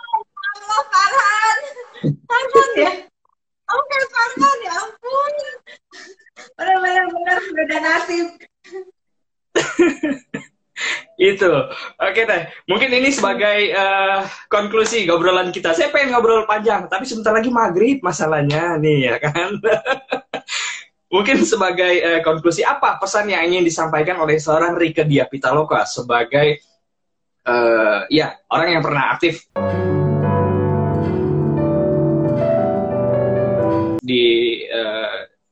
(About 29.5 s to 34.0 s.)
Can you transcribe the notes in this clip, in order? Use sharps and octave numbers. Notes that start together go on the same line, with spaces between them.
G2 C#5
F#3
D3
A3
G2 B4
F#3
D3
A3
E2
F#3
D3
A3
E2 D5
F#3
D3
A3
B2 D5
B2 E5
G3 F#5
G3
B2 D5
B2
C#5
G3
D5
G3
A2 B4
A2